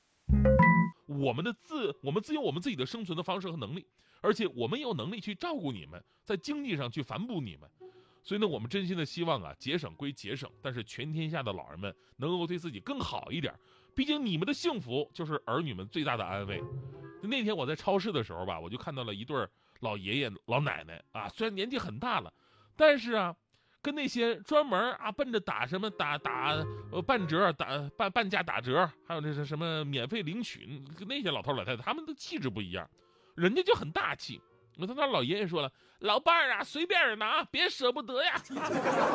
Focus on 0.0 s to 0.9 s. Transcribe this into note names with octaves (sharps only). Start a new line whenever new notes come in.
C2 G#3
C5
E3 F3 A3 B5 B6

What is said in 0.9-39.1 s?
我们的自，我们自有我们自己的生存的方式和能力，而且我们有能力去照顾你们，在经济上去反哺你们。所以呢，我们真心的希望啊，节省归节省，但是全天下的老人们能够对自己更好一点。毕竟你们的幸福就是儿女们最大的安慰。那天我在超市的时候吧，我就看到了一对老爷爷老奶奶啊，虽然年纪很大了，但是啊。跟那些专门啊奔着打什么打打呃半折打半半价打折，还有那是什么免费领取，那些老头老太太他们的气质不一样，人家就很大气。我他那老爷爷说了，老伴儿啊随便拿，别舍不得呀。